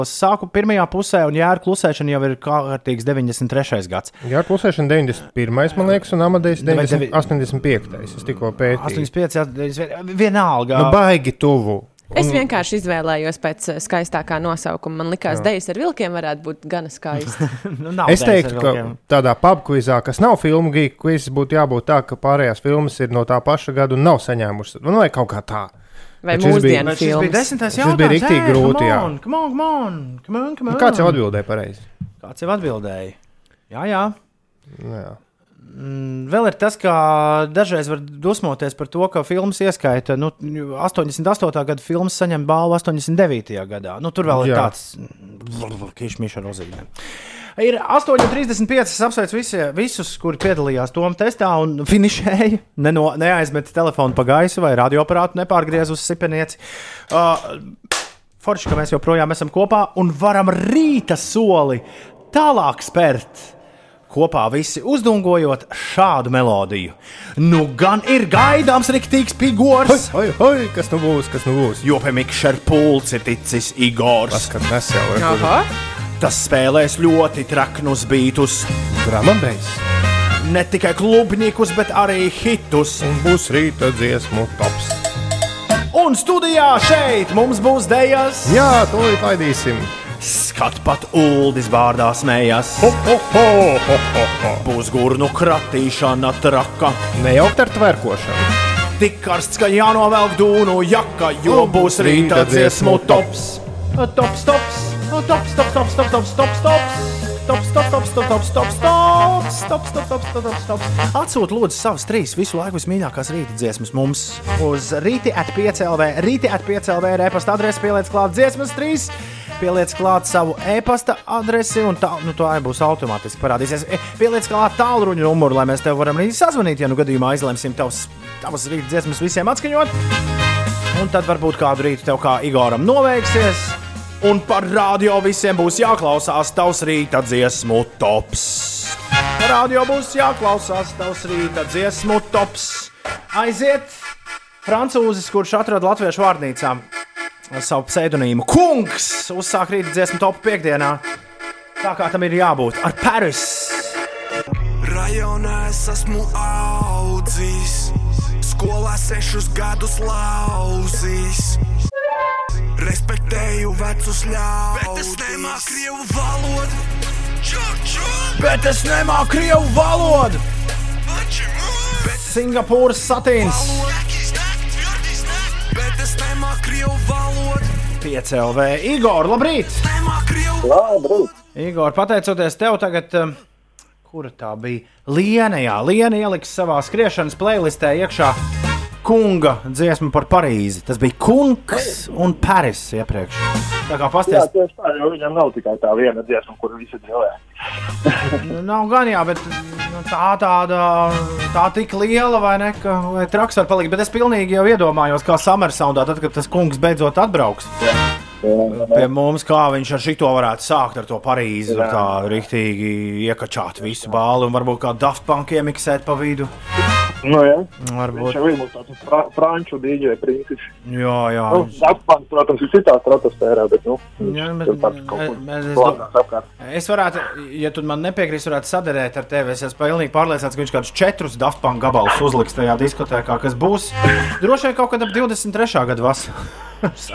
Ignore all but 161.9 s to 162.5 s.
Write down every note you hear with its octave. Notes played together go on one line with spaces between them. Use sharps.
C#5
D5
A5
C5